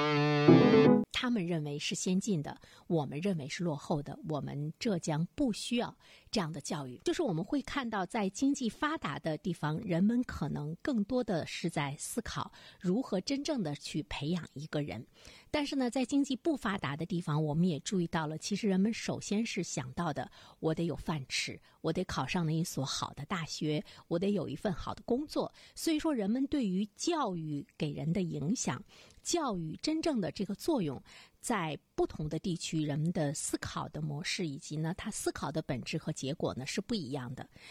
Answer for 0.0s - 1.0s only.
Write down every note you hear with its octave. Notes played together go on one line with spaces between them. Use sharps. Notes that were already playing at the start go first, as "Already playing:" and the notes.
Already playing: D3
C3 E3
G#3 B3
A3 C4
G#3 B3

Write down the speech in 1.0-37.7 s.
他们认为是先进的，我们认为是落后的。我们浙江不需要这样的教育。就是我们会看到，在经济发达的地方，人们可能更多的是在思考如何真正的去培养一个人。但是呢，在经济不发达的地方，我们也注意到了，其实人们首先是想到的：我得有饭吃，我得考上了一所好的大学，我得有一份好的工作。所以说，人们对于教育给人的影响。教育真正的这个作用，在不同的地区，人们的思考的模式以及呢，他思考的本质和结果呢是不一样的。